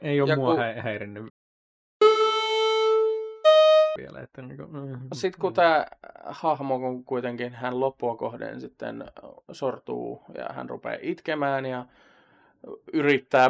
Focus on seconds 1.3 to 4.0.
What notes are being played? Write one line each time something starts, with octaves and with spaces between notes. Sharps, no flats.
A4
D#5